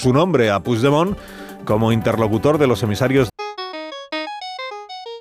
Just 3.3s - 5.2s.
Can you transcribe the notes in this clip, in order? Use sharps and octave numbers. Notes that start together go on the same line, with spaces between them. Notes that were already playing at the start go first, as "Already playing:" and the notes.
G#4
F#4
D#4
C#5
D#4
G#5
F#5
C5
G#4
F#5
A#4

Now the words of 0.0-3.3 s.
su nombre a Puigdemont como interlocutor de los emisarios